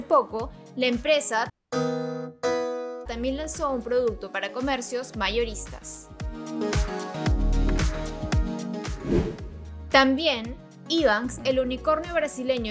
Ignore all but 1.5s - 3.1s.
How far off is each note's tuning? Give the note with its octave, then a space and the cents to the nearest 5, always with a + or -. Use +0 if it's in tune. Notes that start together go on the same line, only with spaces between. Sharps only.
D#3 +25 B3 +20
B3 +0 E4 +0 B4 +0